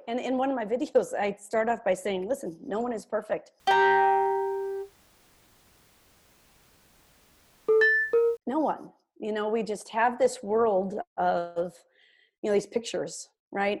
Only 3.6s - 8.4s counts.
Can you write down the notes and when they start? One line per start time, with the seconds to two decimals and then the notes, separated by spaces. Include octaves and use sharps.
3.67 G4 A#5
7.68 A4
7.81 A6
8.13 A#4